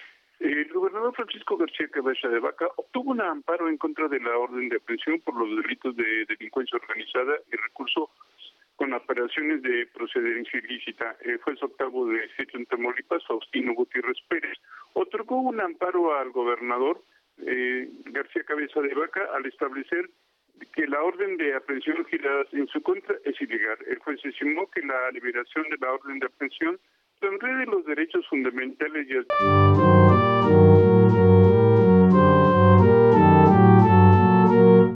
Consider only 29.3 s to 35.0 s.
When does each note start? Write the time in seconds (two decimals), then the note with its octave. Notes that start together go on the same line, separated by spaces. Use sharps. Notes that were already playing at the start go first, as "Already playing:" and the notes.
Already playing: D5
29.42 G2 D3 G3
29.76 G2 D#3 F#3 C5
30.09 A#2 G3 D5
30.43 G2 D#3 F#3 A#4
30.77 A2 F#3
31.11 G2 F#3 A#4
31.45 A2 G3
31.78 F#2 F#3
32.12 F#2 D3 G3 C5
32.46 G2 F#3
32.80 A#2 G3 A#4
33.13 F#2 D#3 G3 A4
33.47 A2 F#3 G4
33.81 G2 F#3 A4
34.14 A#2 F#3
34.48 A#2 F#3 A#4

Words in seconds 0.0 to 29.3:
El gobernador Francisco García Cabeza de Vaca obtuvo un amparo en contra de la orden de aprehensión por los delitos de delincuencia organizada y recurso con operaciones de procedencia ilícita. El juez octavo de sitio en Tamaulipas, Faustino Gutiérrez Pérez, otorgó un amparo al gobernador eh, García Cabeza de Vaca al establecer que la orden de aprehensión girada en su contra es ilegal. El juez estimó que la liberación de la orden de aprehensión transgrede los derechos fundamentales